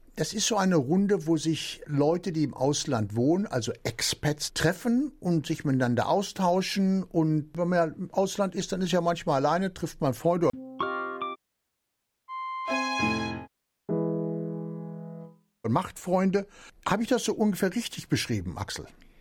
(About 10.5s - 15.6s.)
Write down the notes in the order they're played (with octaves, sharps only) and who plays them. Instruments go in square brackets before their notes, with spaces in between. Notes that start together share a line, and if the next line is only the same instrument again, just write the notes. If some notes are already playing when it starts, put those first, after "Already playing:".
[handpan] C4
[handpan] F4 G4 D#5 [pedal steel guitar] C#6 D6 F6
[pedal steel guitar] D6
[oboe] C6
[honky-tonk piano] C4 E5 [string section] G#5
[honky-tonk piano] F1 A2
[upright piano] E3 G#3